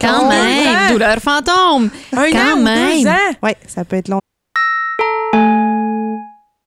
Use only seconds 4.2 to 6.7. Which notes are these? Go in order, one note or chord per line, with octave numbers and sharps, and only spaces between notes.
E6 A#6
A4 A#5
A3 G#5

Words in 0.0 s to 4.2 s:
Quand Oh, même, douleur fantôme. Un Quand an ou deux ans? Oui, ça peut être long.